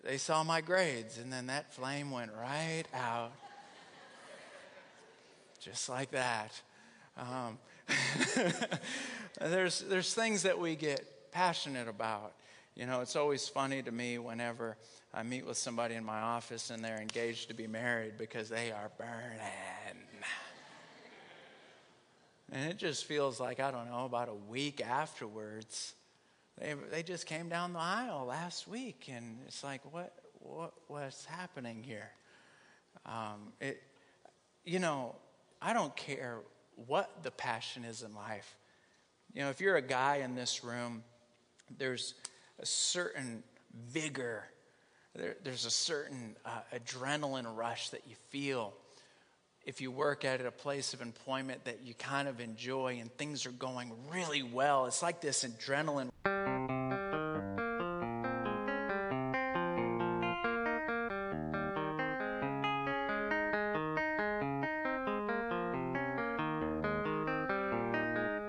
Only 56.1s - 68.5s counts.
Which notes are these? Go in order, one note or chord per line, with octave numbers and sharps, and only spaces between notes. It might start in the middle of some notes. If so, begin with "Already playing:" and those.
G3
C3
C3
G3
D#3
G2
A#3
F3
A#2
C4
G#3
C#4
G3
C3
C4
F3
A#2
F3
F4
A#3
D#4
A#3
G3
D#2
G3
D#3
C4
G#3
C#3
G#4
C#4
G#3
D#4
G#3
D#3
D#4
G#3
C#3
D#4
C4
G#3
A#3
F3
C3
C#4
A#3
D#3
D#2
G#3
D#3
C4
G3
A#2
D#4
G#3